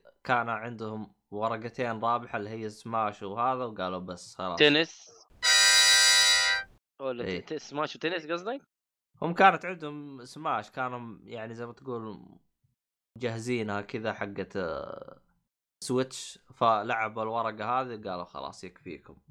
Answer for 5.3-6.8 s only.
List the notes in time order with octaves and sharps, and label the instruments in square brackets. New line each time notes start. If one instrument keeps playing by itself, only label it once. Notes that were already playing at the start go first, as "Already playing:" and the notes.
[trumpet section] B4 C5 D#5 F5 G5 B5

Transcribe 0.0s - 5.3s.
كان عندهم ورقتين رابحة اللي هي سماش وهذا وقالوا بس خلاص. تنس؟